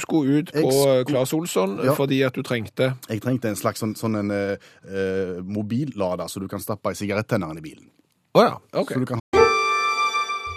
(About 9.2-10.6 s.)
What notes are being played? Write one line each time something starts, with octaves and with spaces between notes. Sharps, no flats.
G4 A4 D6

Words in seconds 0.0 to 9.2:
skulle ut på skulle- Claes Olsson Ja. fordi at du trengte Jeg trengte en slags sånn, sånn en eh, mobillader så du kan stappe i sigarettenneren i bilen. Å ja, okay. Så du kan